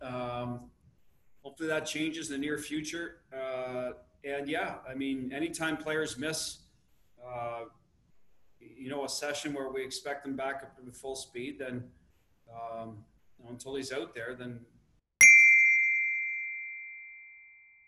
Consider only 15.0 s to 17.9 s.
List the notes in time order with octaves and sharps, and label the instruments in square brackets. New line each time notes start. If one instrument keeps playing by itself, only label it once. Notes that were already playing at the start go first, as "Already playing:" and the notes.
[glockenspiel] C7 D7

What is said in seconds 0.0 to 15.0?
Um, hopefully that changes in the near future. Uh, and yeah, I mean, anytime players miss, uh, you know, a session where we expect them back up to full speed, then um, you know, until he's out there, then